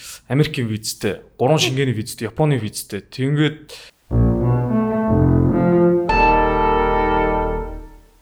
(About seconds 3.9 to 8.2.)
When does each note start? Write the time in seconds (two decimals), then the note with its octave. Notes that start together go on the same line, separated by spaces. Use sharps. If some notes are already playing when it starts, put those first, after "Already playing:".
4.10 A#1
4.42 B2
4.71 A3
5.07 F1
5.53 F3
6.09 D#1 G3 D#4 A4 A#4 A5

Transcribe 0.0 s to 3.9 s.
Америкийн визтэй, 3 шингээний визтэй, Японы визтэй. Тэгээд